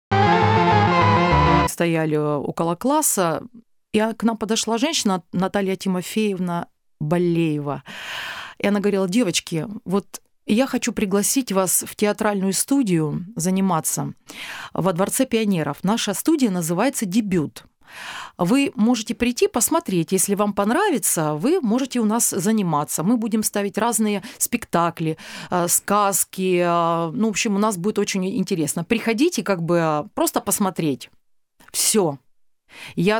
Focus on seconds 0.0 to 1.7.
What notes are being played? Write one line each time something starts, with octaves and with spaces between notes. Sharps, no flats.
G#2 G4
F3 G#4
A4
G#2
F3
A4
G#2 G#4
F3 C5
G#2 B4
F3 C5
D2 B4
D3 F3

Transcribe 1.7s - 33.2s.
стояли около класса, и к нам подошла женщина, Наталья Тимофеевна Болеева. И она говорила, девочки, вот я хочу пригласить вас в театральную студию заниматься во Дворце пионеров. Наша студия называется «Дебют». Вы можете прийти, посмотреть. Если вам понравится, вы можете у нас заниматься. Мы будем ставить разные спектакли, э, сказки. Э, ну, в общем, у нас будет очень интересно. Приходите как бы просто посмотреть. Все. Я